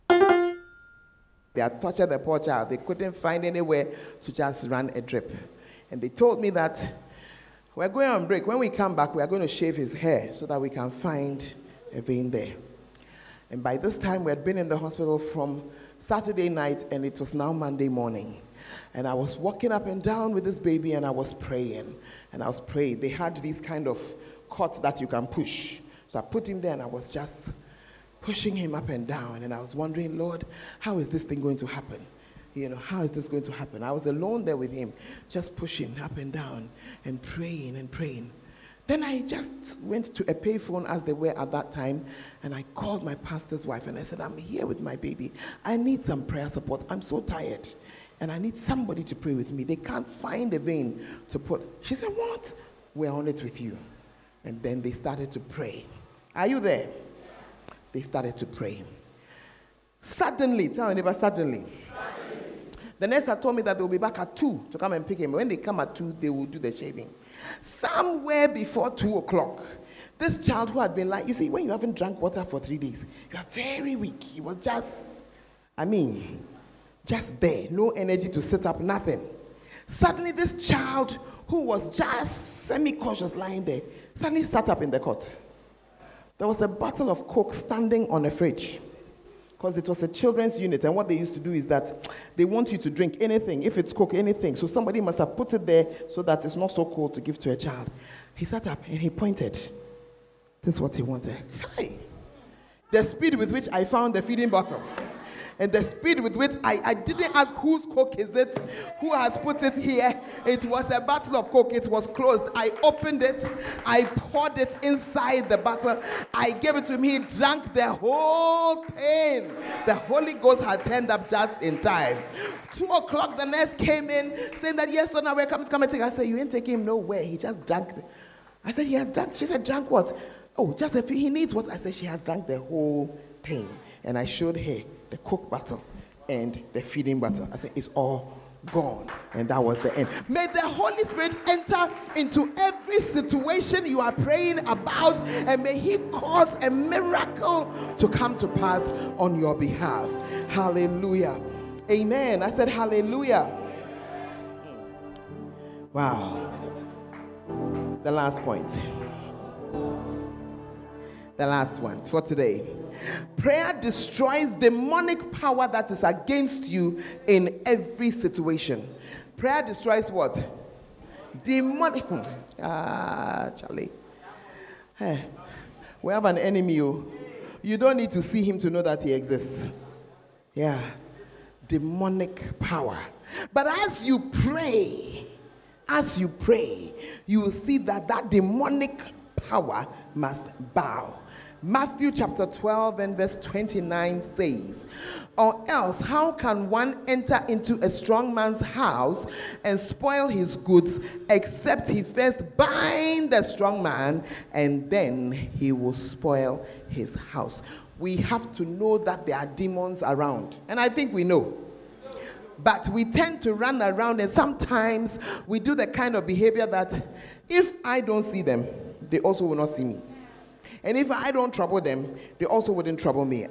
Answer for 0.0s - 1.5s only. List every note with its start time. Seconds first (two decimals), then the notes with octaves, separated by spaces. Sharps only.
0.10 F4
0.21 G4
0.29 F4